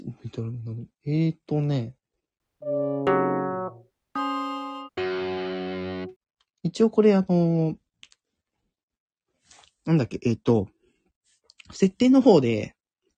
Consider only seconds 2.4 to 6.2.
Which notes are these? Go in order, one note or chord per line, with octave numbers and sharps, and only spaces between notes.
C#3 D5
F#3 A#3 C4 D#4 G4
A#2
C#4 C5 C6 D#6
F#2 F#4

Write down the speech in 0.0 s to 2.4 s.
でたらめなえーとね、